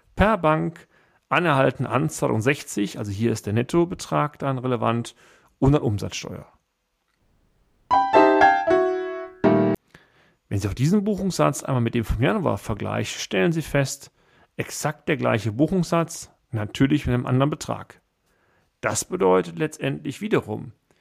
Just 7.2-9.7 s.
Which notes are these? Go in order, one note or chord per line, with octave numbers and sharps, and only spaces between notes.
G5 B5
D#4 G4 C5 E5 A5
F5 G5 A5 G#6
E4 F#4
A#2 D#3 G3 A3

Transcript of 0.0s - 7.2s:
per Bank anerhalten Anzahlung 60, also hier ist der Nettobetrag dann relevant und dann Umsatzsteuer.